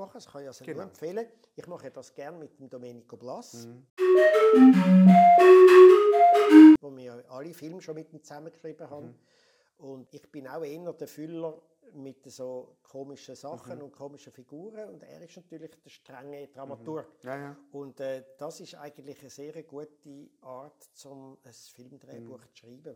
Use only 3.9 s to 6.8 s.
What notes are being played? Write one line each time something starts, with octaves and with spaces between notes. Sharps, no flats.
F#4
D#5
A4
C4
F#3
F5
F#4
F#4
G#4
F5
G#4
D#4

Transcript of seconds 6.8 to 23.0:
wo wir ja alle Filme schon mit ihm zusammengeschrieben haben. Und ich bin auch eher der Füller mit so komischen Sachen Mhm. und komischen Figuren. Und er ist natürlich der strenge Dramaturg. Ja, ja. Und äh, das ist eigentlich eine sehr gute Art, um ein Filmdrehbuch zu schreiben, wenn